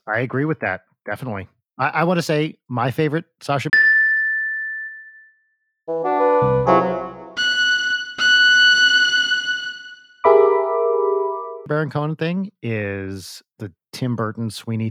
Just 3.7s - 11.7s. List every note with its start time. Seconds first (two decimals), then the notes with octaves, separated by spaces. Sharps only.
3.73 A6
5.88 E3
6.04 D4 F#4
6.19 B4
6.42 C2
6.67 C3 F#3 E4 F4 G#4
7.37 F#6
8.18 F#6
10.24 G4 G#4 A#4 E5 B5 D6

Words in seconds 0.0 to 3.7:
I agree with that. Definitely. I, I want to say my favorite Sacha